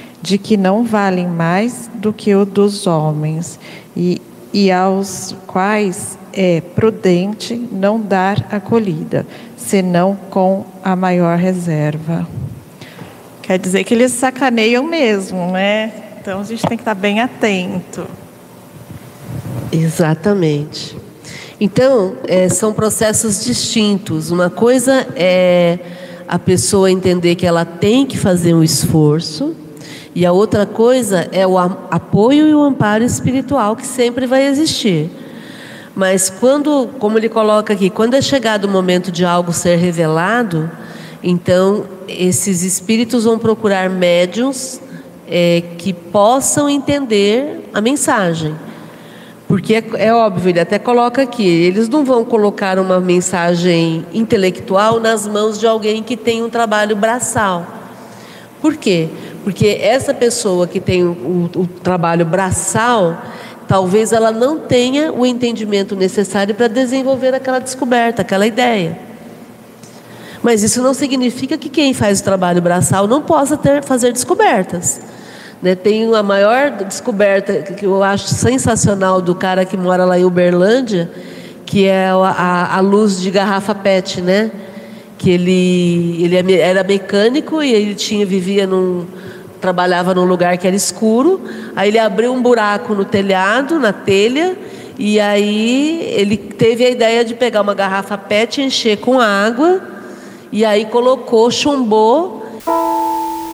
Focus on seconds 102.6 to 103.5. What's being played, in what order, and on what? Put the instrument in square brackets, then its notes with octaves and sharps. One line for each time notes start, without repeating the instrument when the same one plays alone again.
[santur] E4 A#4 A5